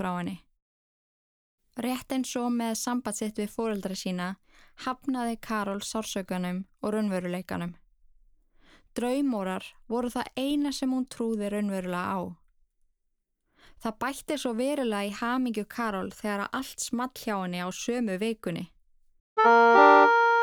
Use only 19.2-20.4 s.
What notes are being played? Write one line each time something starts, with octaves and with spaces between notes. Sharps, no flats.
A4
A#3 A#4
D4 G4